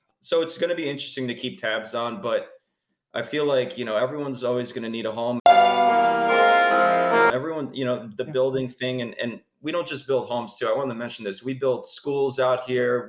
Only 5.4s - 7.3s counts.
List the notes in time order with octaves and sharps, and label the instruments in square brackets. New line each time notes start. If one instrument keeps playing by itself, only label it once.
[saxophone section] B2 G3 B3 [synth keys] F5
[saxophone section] E3 G3 A#3
G#3 C4 F4 A#4
F3 G#3 C4 E4
C#3 F#3 A#3